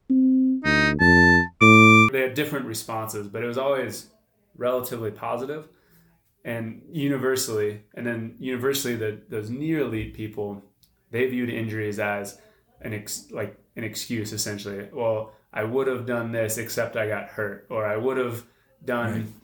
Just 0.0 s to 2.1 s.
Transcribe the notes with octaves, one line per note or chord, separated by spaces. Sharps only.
C4
D2 D#4
F2 A5
A2 D6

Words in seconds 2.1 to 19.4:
They had different responses, but it was always relatively positive and universally. And then universally, the those near elite people they viewed injuries as an ex, like an excuse essentially. Well, I would have done this except I got hurt, or I would have done right.